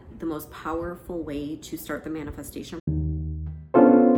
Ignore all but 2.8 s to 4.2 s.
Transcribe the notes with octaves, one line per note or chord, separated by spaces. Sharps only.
D#2
B3 C#4 D4 F4 A4 C5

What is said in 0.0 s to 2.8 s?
the most powerful way to start the manifestation